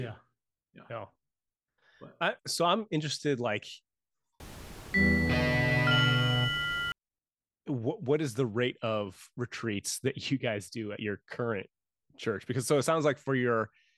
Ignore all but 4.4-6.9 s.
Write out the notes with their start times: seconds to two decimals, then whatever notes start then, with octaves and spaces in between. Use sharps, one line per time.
4.94 E2 G3 B6
5.29 B2 D3 B4 D#5
5.87 F6 F#7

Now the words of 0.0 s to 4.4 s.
Yeah. Yeah. But- I, so I'm interested, like,